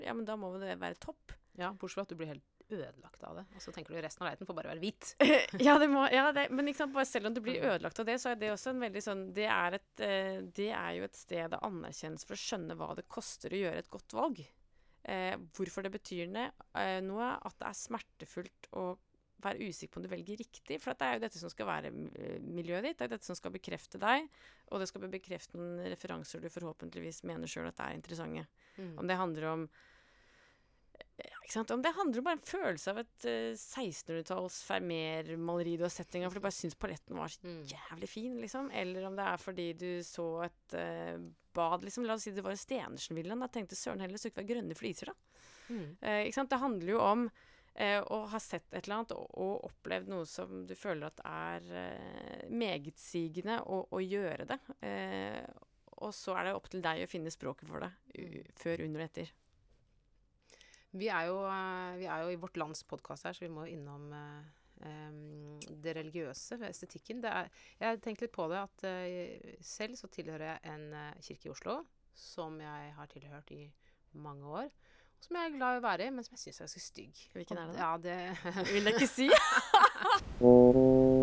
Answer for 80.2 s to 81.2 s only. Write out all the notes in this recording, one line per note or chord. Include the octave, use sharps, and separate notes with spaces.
B2
C3